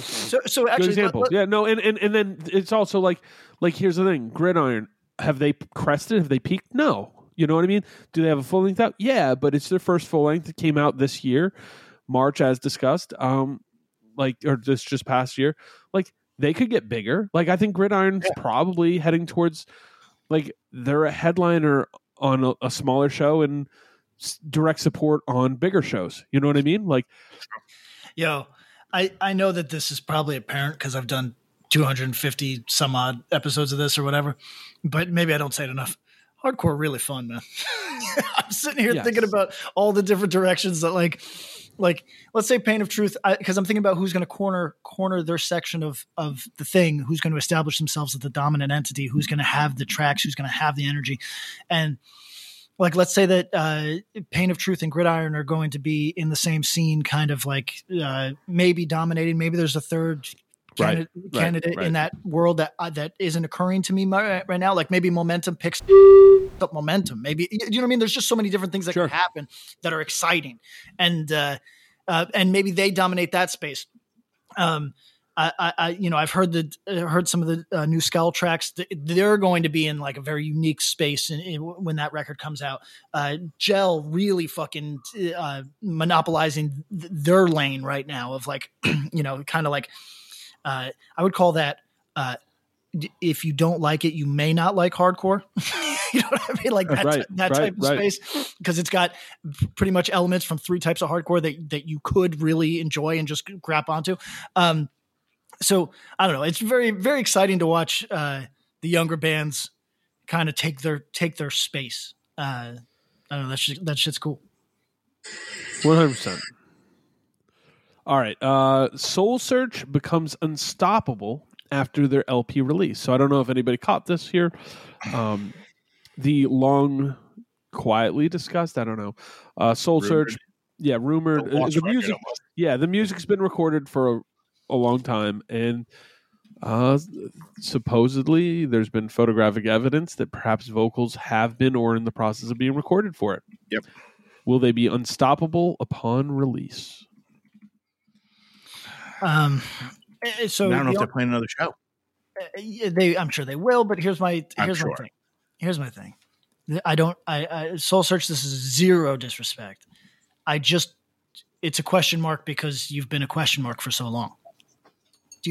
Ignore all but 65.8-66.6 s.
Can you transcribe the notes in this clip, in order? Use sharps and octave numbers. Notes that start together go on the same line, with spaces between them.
G4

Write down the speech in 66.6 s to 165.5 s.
up momentum. Maybe you know what i mean? There's just so many different things that Sure. can happen that are exciting. And uh, uh, and maybe they dominate that space. Um I, I, you know, I've heard the uh, heard some of the uh, new Skull tracks. They're going to be in like a very unique space in, in, when that record comes out. Uh, Gel really fucking uh, monopolizing th- their lane right now of like, you know, kind of like uh, I would call that. Uh, d- if you don't like it, you may not like hardcore. you know what I mean? Like that, Right, that right, type of right. space because it's got pretty much elements from three types of hardcore that that you could really enjoy and just grab onto. Um, so I don't know. It's very very exciting to watch uh, the younger bands kind of take their take their space. Uh, I don't know. That's shit, that shit's cool. One hundred percent. All right. Uh, Soul Search becomes unstoppable after their LP release. So I don't know if anybody caught this here. Um, the long, quietly discussed. I don't know. Uh, Soul Rumored. Search. Yeah, rumored. The The music. Yeah, the music's been recorded for a, a long time, and uh, supposedly there's been photographic evidence that perhaps vocals have been or in the process of being recorded for it. Yep. Will they be unstoppable upon release? Um, eh, so I don't know if they're playing another show. They i'm sure they will but here's my I'm here's my thing here's my thing i don't i, I soul search this is zero disrespect i just it's a question mark because you've been a question mark for so long do